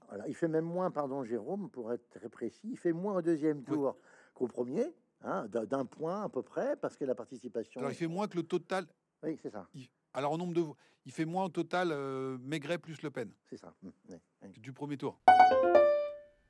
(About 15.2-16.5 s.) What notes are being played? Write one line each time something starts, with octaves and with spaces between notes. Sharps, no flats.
F#5
F#5
C5
F4
D5